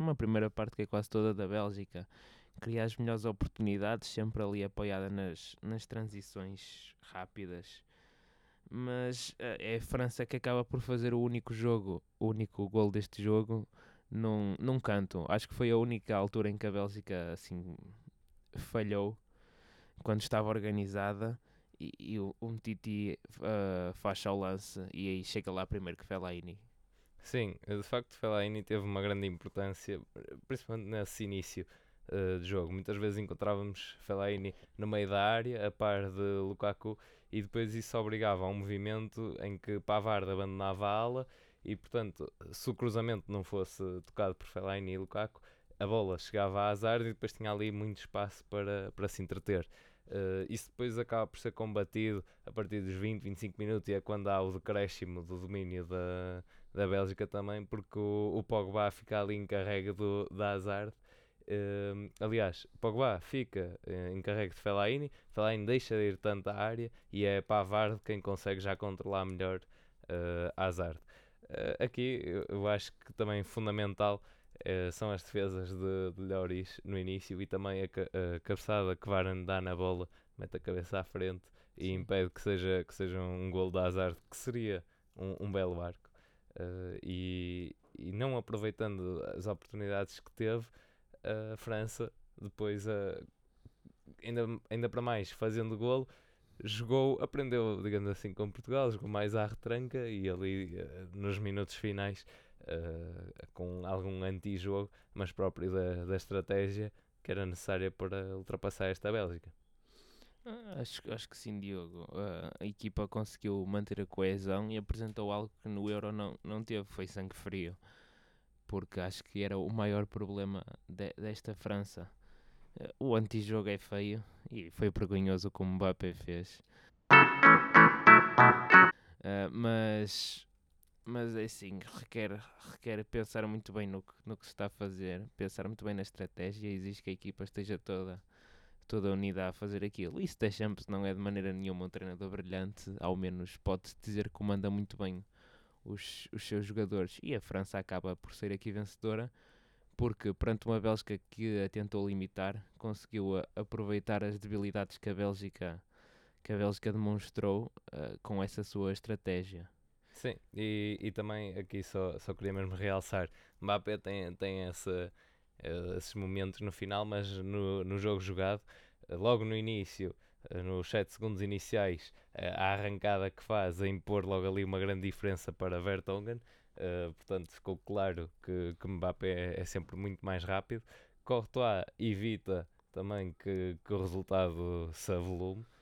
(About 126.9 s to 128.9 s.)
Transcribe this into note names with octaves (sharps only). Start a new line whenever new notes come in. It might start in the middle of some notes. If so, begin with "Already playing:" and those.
C#3 F#3 C#4 E4 A4
E3 A3 C#4
E3 A3 C#4
B2 F#3 A3 E4
B2 F#3 A3 E4
F#3 C#4 F#4 A4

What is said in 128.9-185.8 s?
Uh, mas mas é assim, requer, requer pensar muito bem no, no que se está a fazer, pensar muito bem na estratégia e exige que a equipa esteja toda, toda unida a fazer aquilo. Isso Deschamps não é de maneira nenhuma um treinador brilhante, ao menos pode-se dizer que comanda muito bem os, os seus jogadores. E a França acaba por ser aqui vencedora, porque perante uma Bélgica que a tentou limitar, conseguiu a, aproveitar as debilidades que a Bélgica, que a Bélgica demonstrou uh, com essa sua estratégia. Sim, e, e também aqui só, só queria mesmo realçar: Mbappé tem, tem essa, uh, esses momentos no final, mas no, no jogo jogado, uh, logo no início, uh, nos 7 segundos iniciais, a arrancada que faz a impor logo ali uma grande diferença para Vertonghen. portanto, ficou claro que, que Mbappé é, é sempre muito mais rápido. Courtois evita também que, que o resultado se avolume